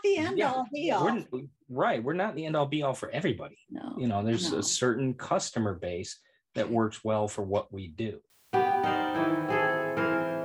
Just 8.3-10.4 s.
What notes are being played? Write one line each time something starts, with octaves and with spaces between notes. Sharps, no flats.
B3 G4
D#4 A#4 C5 D5
D#3 E3 E4
C4 G#4 A4
E3 A#4 C5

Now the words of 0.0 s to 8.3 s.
the end Yeah. all be all We're, right. We're not the end all be all for everybody. no You know, there's No. a certain customer base that works well for what we do.